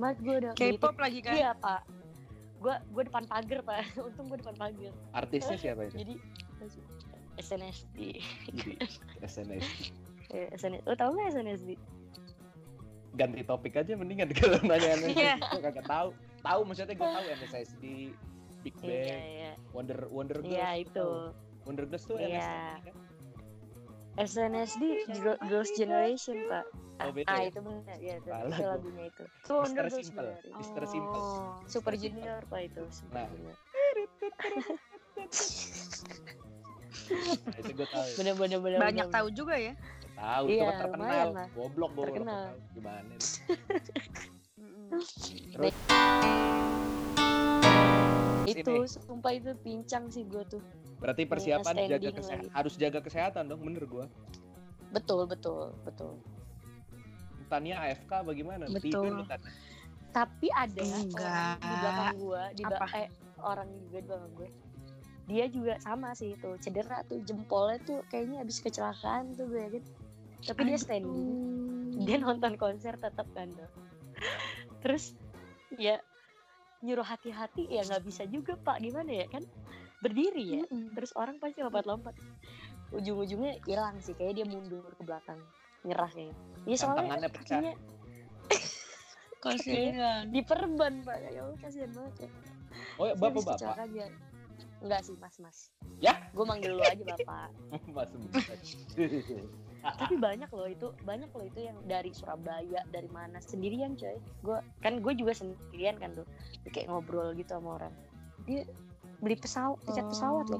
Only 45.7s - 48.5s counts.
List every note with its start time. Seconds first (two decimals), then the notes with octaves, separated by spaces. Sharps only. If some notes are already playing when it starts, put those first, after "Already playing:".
45.89 B3 D4 F#4 G4 A5 C6
46.22 A3
47.17 D4 A4
47.62 B2 F3 G3 G#3 A#4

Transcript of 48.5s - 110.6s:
itu ini sumpah itu pincang sih gue tuh berarti persiapan jaga kesehatan harus jaga kesehatan dong bener gue. betul betul betul Tania AFK bagaimana? Betul. Tidur tapi ada Enggak. orang di belakang gue di ba- Apa? eh orang juga di belakang gue dia juga sama sih itu cedera tuh jempolnya tuh kayaknya habis kecelakaan tuh gue yakin. Tapi dia standing. Dia nonton konser tetap kan tuh terus ya nyuruh hati-hati ya nggak bisa juga pak. Gimana ya kan? Berdiri ya. Mm-mm. terus orang pasti lompat-lompat. Ujung-ujungnya hilang sih kayak dia mundur ke belakang nyerah kayaknya ya soalnya Tangannya pecah. kakinya Kasihan. diperban pak ya Allah kasihan banget ya. Oh, ya, bapak-bapak. ya enggak sih mas mas Ya? gue manggil lu aja bapak. Mas tapi banyak loh itu banyak loh itu yang dari Surabaya dari mana sendirian coy. Gue kan gue juga sendirian kan tuh. Kayak ngobrol gitu sama orang. Dia beli pesawat tiket pesawat loh